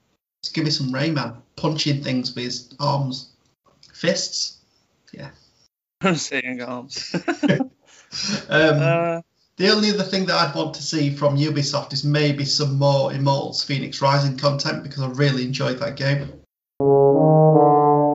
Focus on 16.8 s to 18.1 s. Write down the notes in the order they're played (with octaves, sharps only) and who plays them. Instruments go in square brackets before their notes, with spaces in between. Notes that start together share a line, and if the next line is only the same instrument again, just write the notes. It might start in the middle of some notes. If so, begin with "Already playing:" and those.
Already playing: [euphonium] C#3
D#3
D3